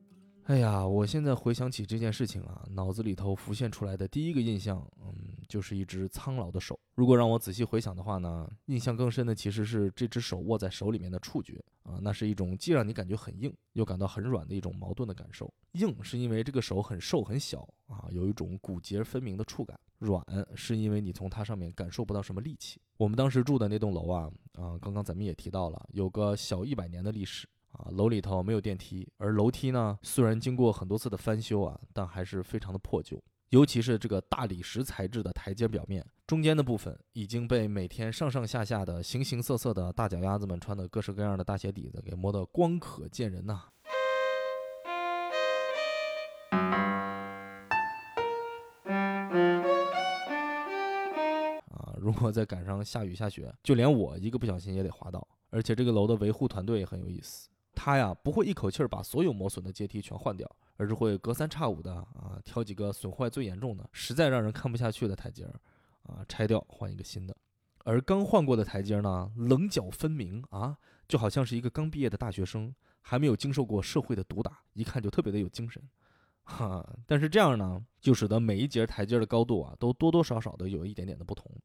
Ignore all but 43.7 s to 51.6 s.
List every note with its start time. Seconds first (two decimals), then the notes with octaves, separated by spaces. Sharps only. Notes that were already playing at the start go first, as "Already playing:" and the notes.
43.86 C5 D#5
44.86 F4
45.32 C5 D#5
45.72 D5 D#5
46.52 F#2
46.72 G2
47.71 A5
48.17 A#4
48.87 G3
49.31 F3
49.65 C#5
49.95 F#5
50.29 D4
50.68 G4
51.14 D#4